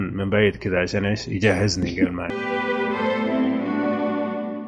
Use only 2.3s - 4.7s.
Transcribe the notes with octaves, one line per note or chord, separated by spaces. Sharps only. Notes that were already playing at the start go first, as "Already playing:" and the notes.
Already playing: A2 G3 B3 G4 B4
A4 C5
C4 E4
D4 F#4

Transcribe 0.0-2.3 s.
من بعيد كذا عشان إيش؟ يجهزني قبل ما